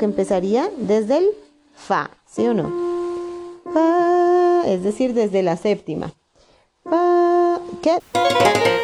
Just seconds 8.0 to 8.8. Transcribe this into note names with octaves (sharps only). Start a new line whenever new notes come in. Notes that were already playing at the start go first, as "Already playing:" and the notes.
F4 B4
C#5
F4 B4
F#3
G#3 G#4
G#3
F3 A#4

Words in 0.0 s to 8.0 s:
que empezaría desde el fa, ¿sí o no? Es decir, desde la séptima. ¿qué?